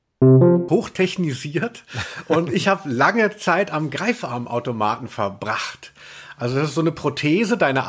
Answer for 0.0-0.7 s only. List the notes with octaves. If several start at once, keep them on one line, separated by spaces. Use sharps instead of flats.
C3
F3